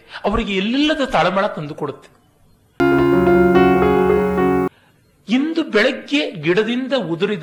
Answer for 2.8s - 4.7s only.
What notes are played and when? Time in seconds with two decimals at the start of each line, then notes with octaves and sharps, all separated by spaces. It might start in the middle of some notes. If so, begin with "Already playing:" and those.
Already playing: C#3 F4
2.92 C#3
2.98 F4
3.12 F#3
3.27 F4
3.34 F#3
3.54 C#3 F#4
3.75 C#3
3.82 G#4
3.97 F#3
4.10 G#4
4.17 F#3
4.37 C#3 F#4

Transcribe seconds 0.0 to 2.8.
ಅವರಿಗೆ ಎಲ್ಲಿಲ್ಲದ ತಳಮಳ ತಂದುಕೊಡುತ್ತೆ.